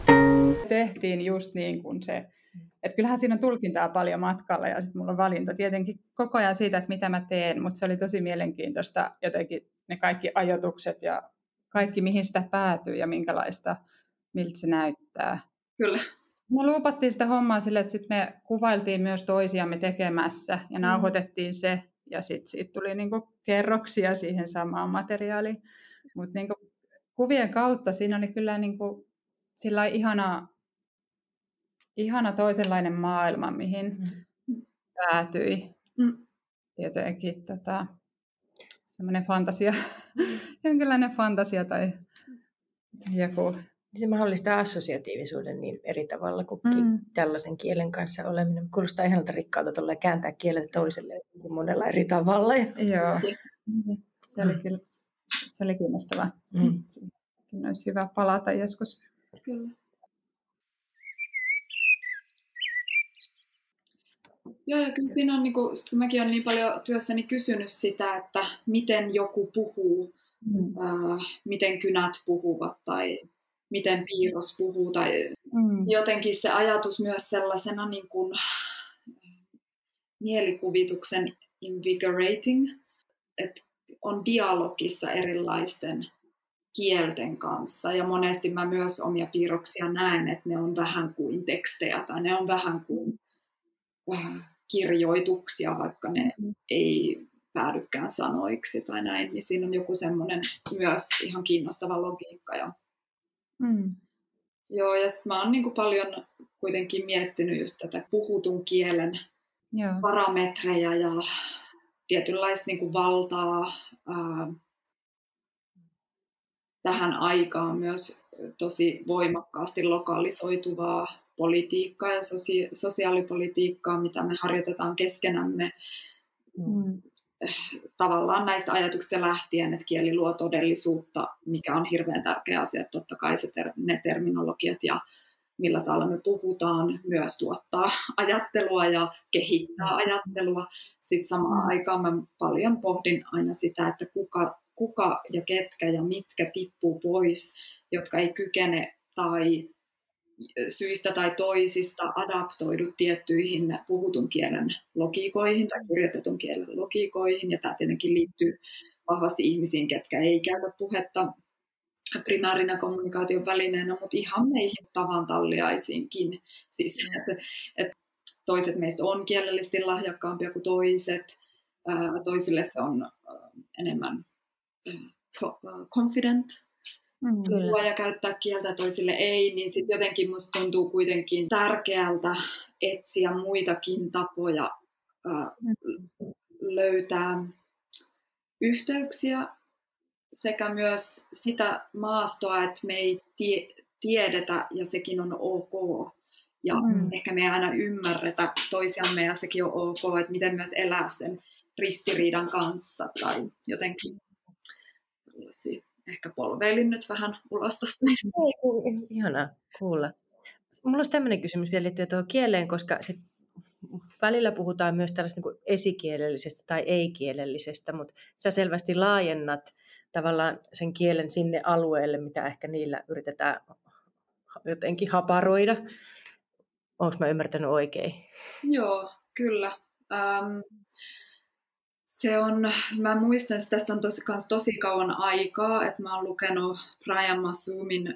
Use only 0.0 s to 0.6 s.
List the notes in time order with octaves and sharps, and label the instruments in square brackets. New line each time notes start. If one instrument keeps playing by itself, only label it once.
[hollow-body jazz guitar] C#3 A#4